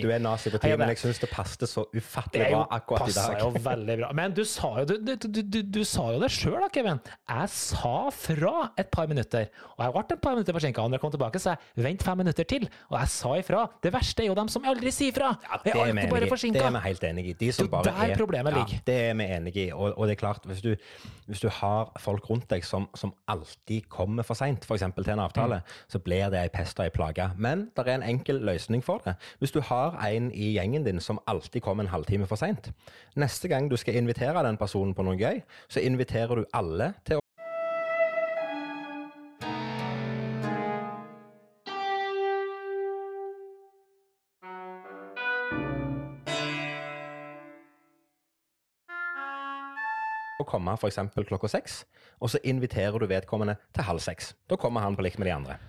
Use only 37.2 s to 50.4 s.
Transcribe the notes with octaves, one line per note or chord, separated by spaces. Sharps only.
E5
D4 G#5
C2 A3 B3 D#4 G#5 A#5
F#3 G3
D#3 G#3 F4 G#4
G4 G5
F#3
G2
B3 G#4 B4
B1 C#3 D5
D3 E4
F4
C#4
A5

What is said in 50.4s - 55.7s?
å komme f.eks. klokka seks, og så inviterer du vedkommende til halv seks. Da kommer han på likt med de andre.